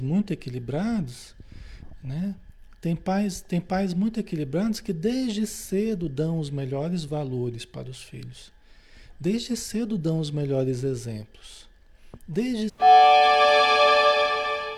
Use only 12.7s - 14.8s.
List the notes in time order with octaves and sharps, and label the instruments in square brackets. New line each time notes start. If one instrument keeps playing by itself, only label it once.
[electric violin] A4 G#5 [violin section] D5 D6 [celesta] F#5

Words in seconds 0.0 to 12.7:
muito equilibrados, né? Tem pais, tem pais muito equilibrados que desde cedo dão os melhores valores para os filhos. Desde cedo dão os melhores exemplos. Desde